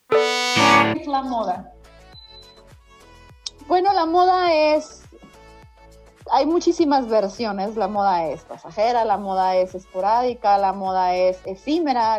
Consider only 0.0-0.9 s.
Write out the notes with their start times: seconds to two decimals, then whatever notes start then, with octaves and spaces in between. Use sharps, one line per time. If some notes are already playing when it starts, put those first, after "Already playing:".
0.12 B3 A4 D5
0.57 A2 C#4 D4 A#5 D6